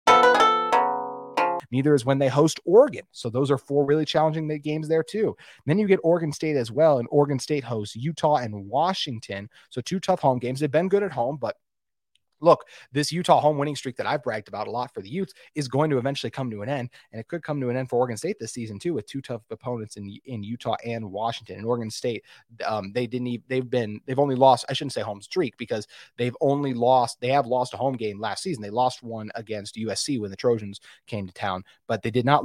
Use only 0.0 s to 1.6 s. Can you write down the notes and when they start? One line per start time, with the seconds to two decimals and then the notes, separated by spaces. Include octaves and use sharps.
0.07 F3 B3 A4
0.23 B4
0.34 G#4
0.40 A4
0.72 C#3 F#3 B3
1.37 C#3 F3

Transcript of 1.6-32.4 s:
Neither is when they host Oregon. So those are four really challenging games there too. And then you get Oregon State as well, and Oregon State hosts Utah and Washington. So two tough home games. They've been good at home, but look, this Utah home winning streak that I've bragged about a lot for the Utes is going to eventually come to an end. And it could come to an end for Oregon State this season, too, with two tough opponents in, in Utah and Washington. And Oregon State, um, they didn't even, they've been, they've only lost, I shouldn't say home streak because they've only lost, they have lost a home game last season. They lost one against USC when the Trojans came to town, but they did not